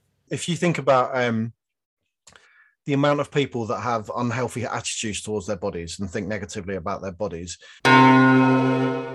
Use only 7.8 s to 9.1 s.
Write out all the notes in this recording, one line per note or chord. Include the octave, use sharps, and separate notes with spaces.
C3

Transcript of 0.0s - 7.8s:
If you think about um the amount of people that have unhealthy attitudes towards their bodies and think negatively about their bodies